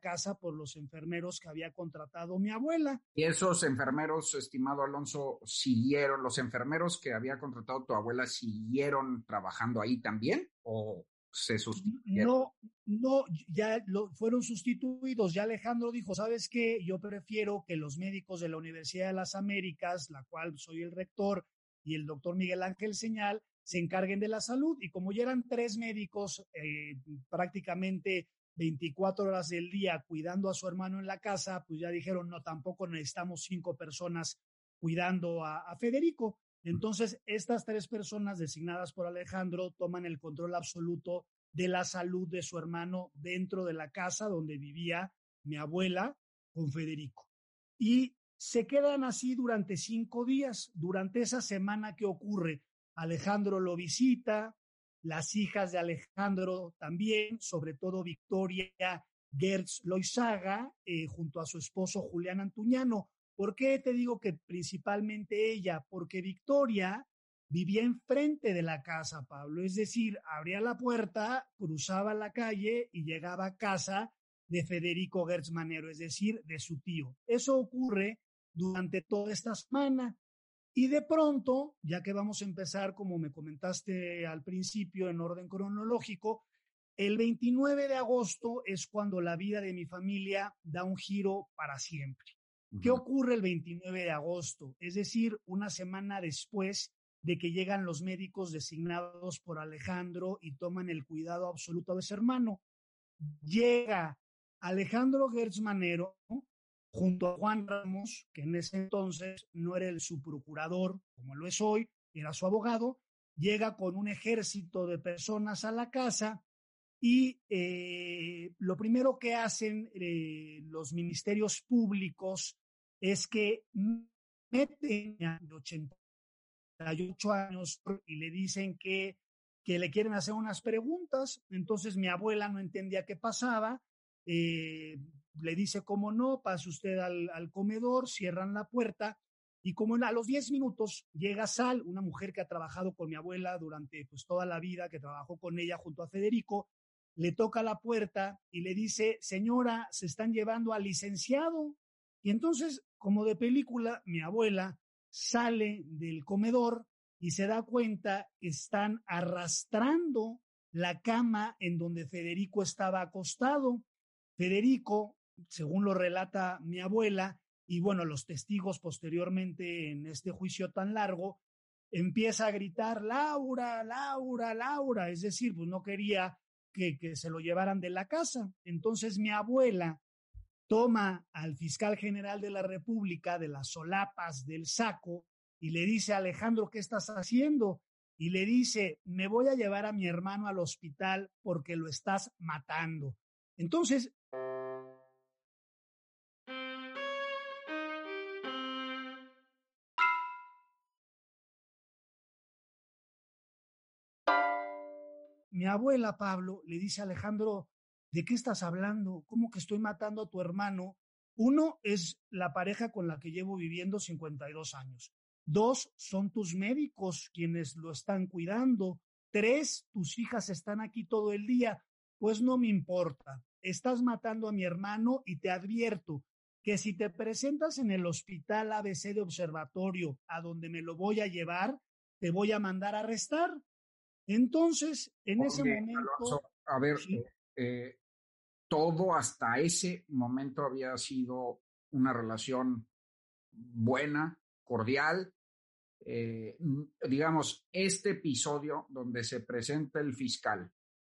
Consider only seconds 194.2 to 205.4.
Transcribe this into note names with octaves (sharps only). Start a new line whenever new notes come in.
C3
C4
C#5
D#4
G4
C4
B5 E6 F6 C7 E7
D4 G4 F5 B5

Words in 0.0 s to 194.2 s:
casa por los enfermeros que había contratado mi abuela. ¿Y esos enfermeros, estimado Alonso, siguieron, los enfermeros que había contratado tu abuela, siguieron trabajando ahí también o se? No, no, ya lo, fueron sustituidos. Ya Alejandro dijo, ¿sabes qué? Yo prefiero que los médicos de la Universidad de las Américas, la cual soy el rector, y el doctor Miguel Ángel Señal, se encarguen de la salud. Y como ya eran tres médicos eh, prácticamente 24 horas del día cuidando a su hermano en la casa, pues ya dijeron, no, tampoco necesitamos cinco personas cuidando a, Federico. Entonces, estas tres personas designadas por Alejandro toman el control absoluto de la salud de su hermano dentro de la casa donde vivía mi abuela con Federico. Y se quedan así durante cinco días. Durante esa semana que ocurre Alejandro lo visita, las hijas de Alejandro también, sobre todo Victoria Gertz Loizaga, eh, junto a su esposo Julián Antuñano. ¿Por qué te digo que principalmente ella? Porque Victoria vivía enfrente de la casa, Pablo. Es decir, abría la puerta, cruzaba la calle y llegaba a casa de Federico Gertz Manero, es decir, de su tío. Eso ocurre durante toda esta semana. Y de pronto, ya que vamos a empezar, como me comentaste al principio, en orden cronológico, el 29 de agosto es cuando la vida de mi familia da un giro para siempre. ¿Qué ocurre el 29 de agosto? Es decir, una semana después de que llegan los médicos designados por Alejandro y toman el cuidado absoluto de su hermano. Llega Alejandro Gertz Manero, junto a Juan Ramos, que en ese entonces no era el su procurador, como lo es hoy, era su abogado, llega con un ejército de personas a la casa y eh, lo primero que hacen eh, los ministerios públicos es que meten a 88 años y le dicen que, que le quieren hacer unas preguntas. Entonces mi abuela no entendía qué pasaba. Eh, le dice cómo no, pase usted al, comedor, cierran la puerta y como a los 10 minutos llega Sal, una mujer que ha trabajado con mi abuela durante pues toda la vida, que trabajó con ella junto a Federico, le toca la puerta y le dice, señora, se están llevando al licenciado. Y entonces, como de película, mi abuela sale del comedor y se da cuenta que están arrastrando la cama en donde Federico estaba acostado. Federico según lo relata mi abuela, y bueno, los testigos posteriormente en este juicio tan largo, empieza a gritar, Laura, Laura, Laura, es decir, pues no quería que, se lo llevaran de la casa. Entonces mi abuela toma al fiscal general de la República de las solapas del saco y le dice, Alejandro, ¿qué estás haciendo? Y le dice, me voy a llevar a mi hermano al hospital porque lo estás matando. Entonces,